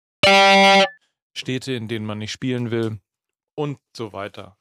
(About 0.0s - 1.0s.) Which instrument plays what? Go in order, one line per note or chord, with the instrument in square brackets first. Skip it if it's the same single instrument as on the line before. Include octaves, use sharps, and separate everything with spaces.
[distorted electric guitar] D5 G5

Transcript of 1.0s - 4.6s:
Städte, in denen man nicht spielen will und so weiter.